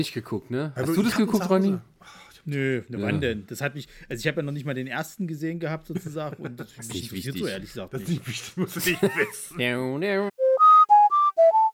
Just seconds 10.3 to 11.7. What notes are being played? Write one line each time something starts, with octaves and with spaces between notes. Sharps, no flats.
C5
D#6
G#5
D6
E5
A5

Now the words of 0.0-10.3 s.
nicht geguckt, ne? Hast du das geguckt, zu Hause. Nö, ne, Ja. wann denn? Das hat mich, also ich habe ja noch nicht mal den ersten gesehen gehabt sozusagen und das, ist mich nicht interessiert so wichtig. ehrlich gesagt Das ist nicht. nicht wichtig, musst du nicht wissen. Ist ja,